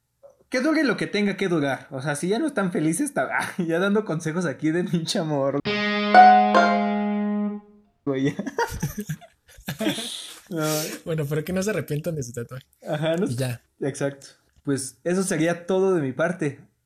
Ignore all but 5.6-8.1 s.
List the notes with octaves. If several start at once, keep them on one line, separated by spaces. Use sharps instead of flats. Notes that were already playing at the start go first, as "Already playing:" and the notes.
G#3
F#5
C5 F5